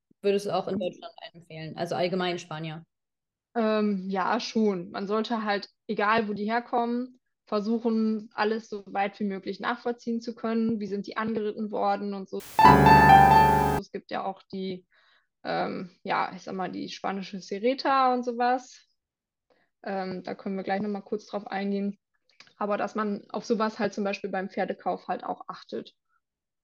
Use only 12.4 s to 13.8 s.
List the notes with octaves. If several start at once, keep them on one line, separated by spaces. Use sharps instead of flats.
A5
D2 C#3 G3 B5
A5
A5
G5
A5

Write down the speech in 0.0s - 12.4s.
würdest du auch in Deutschland einen empfehlen? Also allgemein Spanier. Ähm, ja, schon. Man sollte halt, egal wo die herkommen, versuchen, alles so weit wie möglich nachvollziehen zu können. Wie sind die angeritten worden und so.